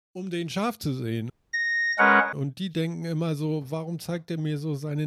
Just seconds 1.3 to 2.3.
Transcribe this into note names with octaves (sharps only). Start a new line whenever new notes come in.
A#6
G#3 C#4 A#4 B4 F#5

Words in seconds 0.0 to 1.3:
um den scharf zu sehen.